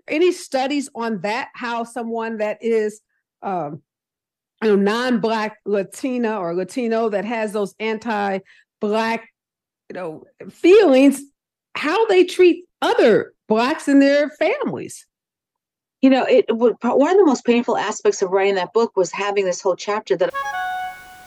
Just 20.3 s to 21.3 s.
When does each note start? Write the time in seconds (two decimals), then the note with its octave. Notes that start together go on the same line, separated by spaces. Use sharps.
20.34 C#5
20.44 G#5
20.53 F#5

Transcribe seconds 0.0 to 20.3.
Any studies on that? How someone that is um, you know, non-black Latina or Latino that has those anti-black, you know, feelings, how they treat other blacks and their families you know it one of the most painful aspects of writing that book was having this whole chapter that